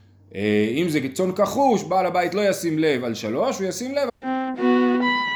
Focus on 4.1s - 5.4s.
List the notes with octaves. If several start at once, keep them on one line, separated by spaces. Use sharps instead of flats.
C4
B3 F#4
B5